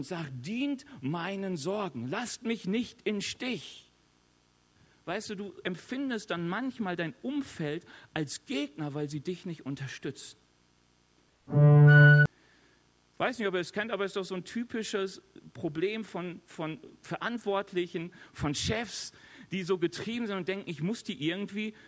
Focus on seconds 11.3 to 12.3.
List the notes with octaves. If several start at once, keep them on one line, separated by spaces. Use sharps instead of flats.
D3
F#6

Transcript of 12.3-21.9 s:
Weiß nicht, ob ihr es kennt, aber es ist doch so ein typisches Problem von, von Verantwortlichen, von Chefs, die so getrieben sind und denken, ich muss die irgendwie